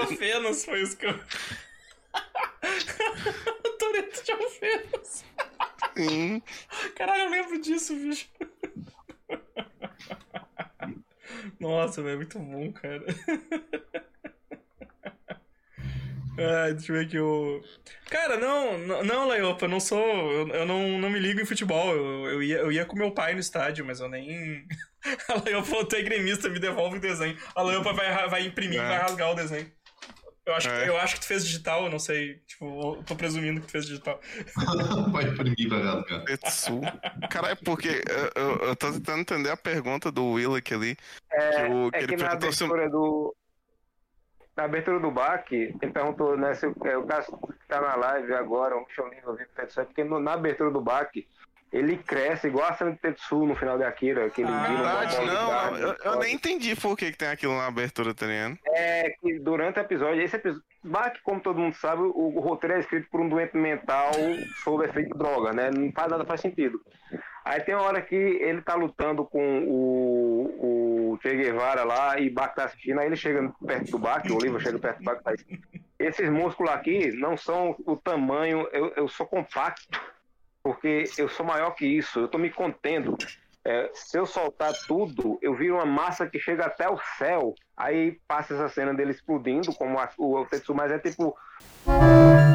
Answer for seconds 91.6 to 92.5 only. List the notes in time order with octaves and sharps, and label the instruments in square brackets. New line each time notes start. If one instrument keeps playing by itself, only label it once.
[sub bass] F1 [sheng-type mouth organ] C#4 F4
[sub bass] C3 [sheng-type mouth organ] E4 D5
[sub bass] D3
[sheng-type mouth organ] F6